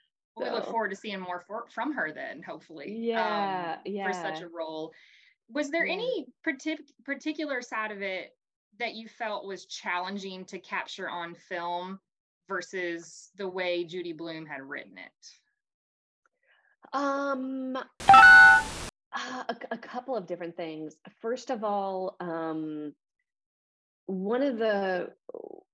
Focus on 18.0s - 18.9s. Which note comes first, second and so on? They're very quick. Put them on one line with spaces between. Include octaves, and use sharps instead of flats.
G5 E6 A5 F#6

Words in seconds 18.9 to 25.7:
uh, a, a, couple of different things. First of all, um, one of the